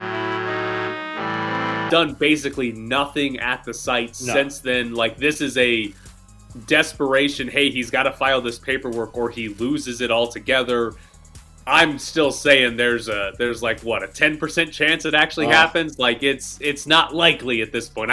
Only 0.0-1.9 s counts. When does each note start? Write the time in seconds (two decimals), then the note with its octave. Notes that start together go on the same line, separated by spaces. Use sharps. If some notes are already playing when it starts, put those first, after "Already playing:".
Already playing: A2 F#3
0.12 E4
0.46 D#4
1.14 A2 E3 G3
1.48 C4